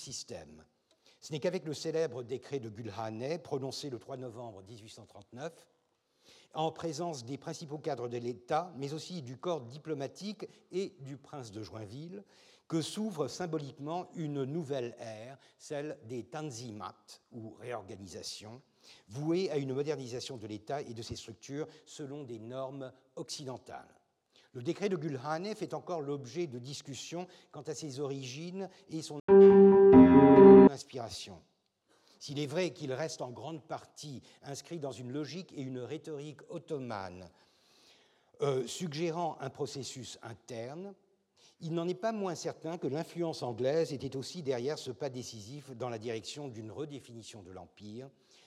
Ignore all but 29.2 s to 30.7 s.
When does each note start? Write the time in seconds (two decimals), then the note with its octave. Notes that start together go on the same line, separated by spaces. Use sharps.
29.28 G3
29.50 G3
29.72 G3
29.93 F2
30.14 C#3
30.36 G3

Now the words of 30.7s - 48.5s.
inspiration. S'il est vrai qu'il reste en grande partie inscrit dans une logique et une rhétorique ottomane euh, suggérant un processus interne, il n'en est pas moins certain que l'influence anglaise était aussi derrière ce pas décisif dans la direction d'une redéfinition de l'Empire.